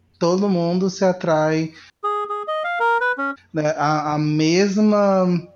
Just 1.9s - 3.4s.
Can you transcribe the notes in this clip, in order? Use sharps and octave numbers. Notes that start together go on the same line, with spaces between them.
G#4
G#4
D#5
F5
A#4
B4
C#4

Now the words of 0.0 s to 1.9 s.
todo mundo se atrai